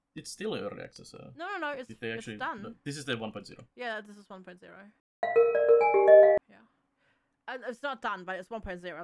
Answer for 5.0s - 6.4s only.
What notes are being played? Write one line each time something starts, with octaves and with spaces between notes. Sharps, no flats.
F5
A#4
D5
A#4
G#5
G4
D#5
F5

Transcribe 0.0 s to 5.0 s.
it's still early access. Uh, no no no it's, they actually, it's done this is the 1.0. Yeah, this is 1.0.